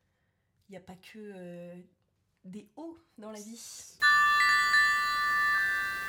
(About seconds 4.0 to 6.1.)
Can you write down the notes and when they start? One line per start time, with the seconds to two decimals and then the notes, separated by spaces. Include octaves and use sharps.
4.02 D6 F#6 A6
4.40 B6
4.49 A6
4.59 B6
4.73 A6
4.79 B6
5.55 D6 G6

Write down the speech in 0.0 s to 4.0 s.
il n'y a pas que euh, des hauts dans la vie.